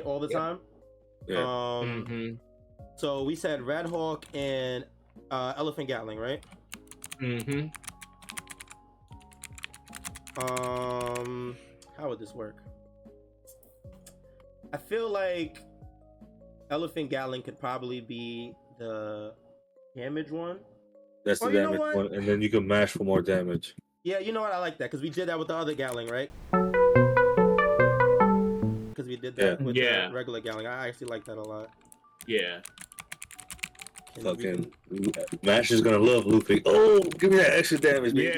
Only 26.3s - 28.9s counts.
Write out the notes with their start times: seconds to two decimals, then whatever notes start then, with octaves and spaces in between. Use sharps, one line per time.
26.53 F#3 A4
26.74 B4
26.95 B2 C5
27.17 B4
27.37 F#3 A4
27.58 D5
27.79 B2 C5
28.00 B4
28.20 G3 A4
28.62 A2